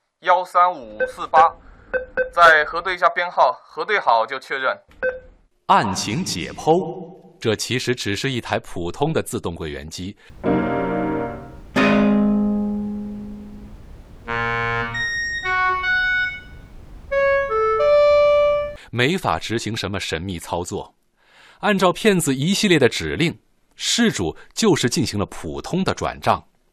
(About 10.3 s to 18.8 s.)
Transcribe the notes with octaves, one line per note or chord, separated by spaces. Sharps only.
F#2 C3 A#3 D4 D#4
G#3 C4 D5 D#5
A#2
A#6
F#4
F#5
C#5
A4
D5